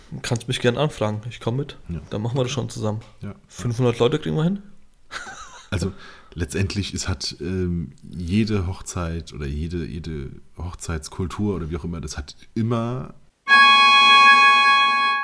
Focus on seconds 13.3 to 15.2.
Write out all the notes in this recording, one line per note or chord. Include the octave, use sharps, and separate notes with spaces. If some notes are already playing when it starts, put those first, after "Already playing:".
G#5 C#6